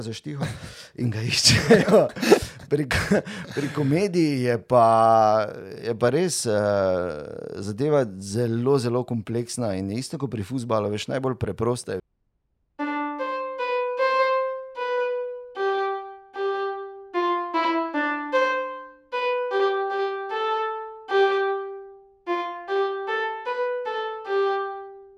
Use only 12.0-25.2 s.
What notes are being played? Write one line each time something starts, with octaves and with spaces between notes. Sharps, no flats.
D4
C5
B4
C5
B4
G4
G4
F4
E4
D4
C5
B4
G4
G4
A4
G4
F4
G4
A4
B4
A4
G4